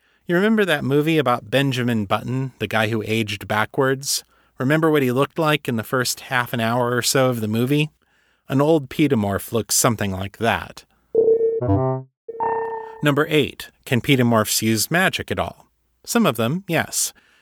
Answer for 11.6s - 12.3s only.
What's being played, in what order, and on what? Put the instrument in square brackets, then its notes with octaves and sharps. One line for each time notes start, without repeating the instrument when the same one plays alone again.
[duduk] B2
[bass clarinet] G2 [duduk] C3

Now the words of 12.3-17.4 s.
Number 8. Can pedomorphs use magic at all? Some of them, yes.